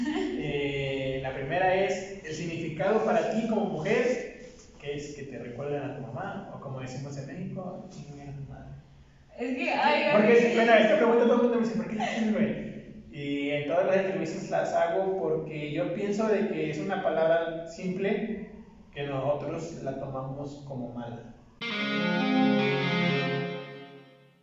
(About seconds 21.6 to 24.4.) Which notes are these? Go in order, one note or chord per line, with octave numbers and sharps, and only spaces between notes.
A#3
C#3 G#3
F3
C4
C#3
C#3 F#3
F3 G#3
C#3 C4